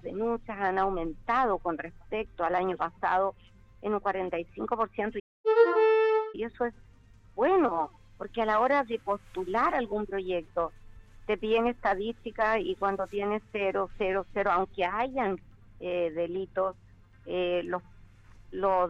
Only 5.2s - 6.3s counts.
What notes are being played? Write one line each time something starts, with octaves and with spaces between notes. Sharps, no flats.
A4
A#4
F4
A4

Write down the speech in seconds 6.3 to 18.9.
y eso es bueno, porque a la hora de postular algún proyecto te piden estadística y cuando tienes cero, cero, cero, aunque hayan eh, delitos, eh, los, los